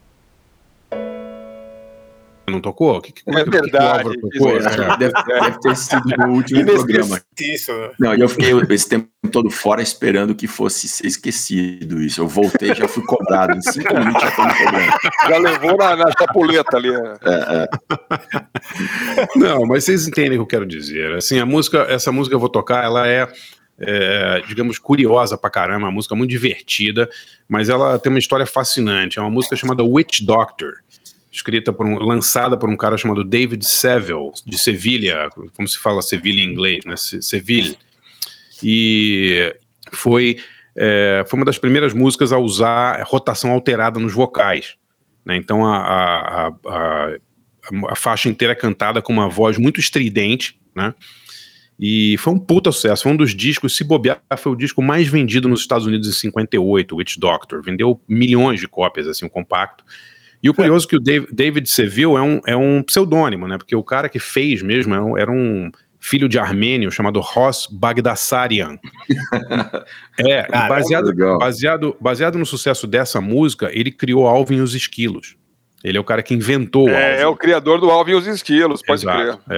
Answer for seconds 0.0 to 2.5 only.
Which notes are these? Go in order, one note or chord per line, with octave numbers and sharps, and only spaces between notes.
A3 B4 C#5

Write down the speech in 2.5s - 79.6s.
Não tocou? Que, que, é, é verdade. Que tocou, é, deve, deve, ter sido no último programa. Isso. Não, e eu fiquei esse tempo todo fora esperando que fosse ser esquecido isso. Eu voltei já fui cobrado. Em cinco minutos já no programa. Já levou na, na chapuleta ali. Né? É, é. Não, mas vocês entendem o que eu quero dizer. Assim, a música, essa música que eu vou tocar, ela é é, digamos, curiosa pra caramba, uma música muito divertida, mas ela tem uma história fascinante. É uma música chamada Witch Doctor, escrita por um, lançada por um cara chamado David Seville, de Sevilha, como se fala Sevilha em inglês, né? Seville. E foi, é, foi uma das primeiras músicas a usar rotação alterada nos vocais. Né? Então a, a, a, a, faixa inteira é cantada com uma voz muito estridente, né? E foi um puta sucesso. Foi um dos discos, se bobear, foi o disco mais vendido nos Estados Unidos em 58, Witch Doctor. Vendeu milhões de cópias, assim, um compacto. E o curioso é que o David Seville é um, é um pseudônimo, né? Porque o cara que fez mesmo era um, era um filho de armênio chamado Ross Bagdasarian. é, Caramba, baseado, baseado, baseado no sucesso dessa música, ele criou Alvin e os Esquilos. Ele é o cara que inventou o é, Alvin. É o criador do Alvin e os Esquilos, pode Exato, crer.